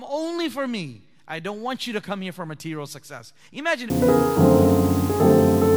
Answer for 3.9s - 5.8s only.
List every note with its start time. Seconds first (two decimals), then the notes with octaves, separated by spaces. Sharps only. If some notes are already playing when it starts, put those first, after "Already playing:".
Already playing: E2 C#3 F3
4.02 B4
4.08 G#4 A#4
4.37 F#2 D3 F3 A3 C4
5.09 G#4
5.20 F#2 D3 F3 A3 C4 G4 A4
5.62 A4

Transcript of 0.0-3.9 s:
only for me. I don't want you to come here for material success. Imagine